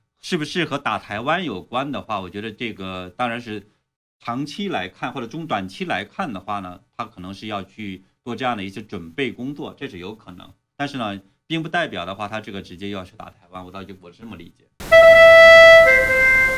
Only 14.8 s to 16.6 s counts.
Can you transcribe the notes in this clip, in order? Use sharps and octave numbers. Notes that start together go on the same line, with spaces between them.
E5
E5
E5
C5
C5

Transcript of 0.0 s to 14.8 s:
是不是和打台湾有关的话，我觉得这个当然是长期来看或者中短期来看的话呢，他可能是要去做这样的一些准备工作，这是有可能。但是呢，并不代表的话，他这个直接要去打台湾，我倒就我是这么理解。